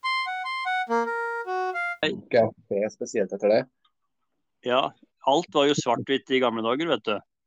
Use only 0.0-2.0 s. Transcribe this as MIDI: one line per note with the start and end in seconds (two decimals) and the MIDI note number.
0.04 0.26 84
0.27 0.42 78
0.45 0.64 84
0.66 0.82 78
0.89 1.03 58
1.06 1.41 70
1.46 1.70 66
1.74 1.92 77